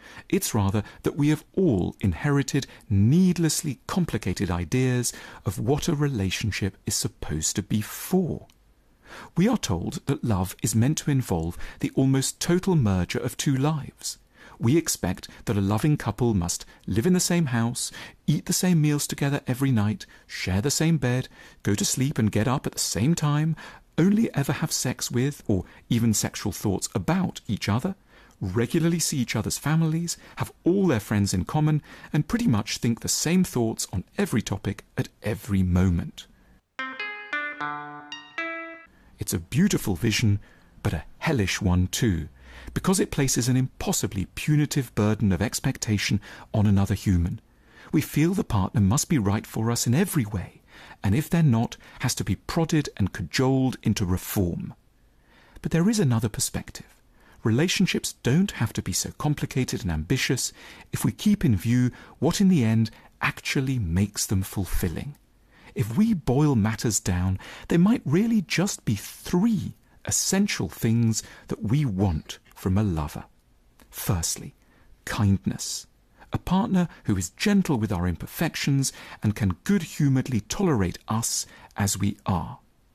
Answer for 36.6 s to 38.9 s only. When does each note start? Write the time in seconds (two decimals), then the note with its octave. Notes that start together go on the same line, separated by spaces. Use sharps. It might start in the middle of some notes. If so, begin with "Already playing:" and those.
36.79 C4
37.00 G#4
37.33 D4
37.61 D3
38.12 A#5
38.38 E4